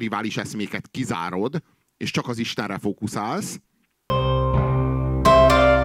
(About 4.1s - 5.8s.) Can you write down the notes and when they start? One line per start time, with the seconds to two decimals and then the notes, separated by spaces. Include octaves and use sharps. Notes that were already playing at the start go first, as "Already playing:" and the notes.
Already playing: C2 C3 G3 C5
4.53 C2 C3 G3
5.25 C2 C3 G3 C5 E5
5.50 D5 F5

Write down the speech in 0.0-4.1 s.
rivális eszméket kizárod, és csak az Istenre fókuszálsz,